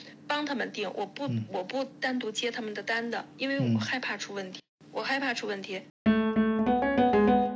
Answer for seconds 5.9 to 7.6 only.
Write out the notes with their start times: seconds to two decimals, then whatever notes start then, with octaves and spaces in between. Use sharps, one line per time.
6.06 A3
6.36 A3
6.59 A3
6.66 B3
6.82 C#4
6.98 B3
7.13 G#3
7.27 B3